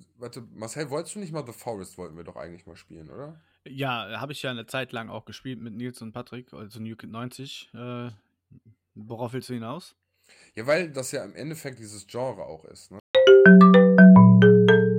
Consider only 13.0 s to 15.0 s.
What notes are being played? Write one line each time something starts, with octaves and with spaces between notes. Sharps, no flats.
C5
G4
F#3
D6
B4
F#3
A#2
G#4
A4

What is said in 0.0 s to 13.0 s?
warte, Marcel, wolltest du nicht mal The Forest, wollten wir doch eigentlich mal spielen, oder? Ja, habe ich ja eine Zeit lang auch gespielt mit Nils und Patrick, also New Kid 90. Äh, worauf willst du hinaus? Ja, weil das ja im Endeffekt dieses Genre auch ist, ne?